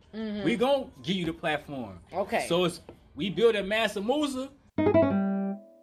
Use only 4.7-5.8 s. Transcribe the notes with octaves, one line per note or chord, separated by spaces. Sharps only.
D#4
G#4
E4
C#4
G3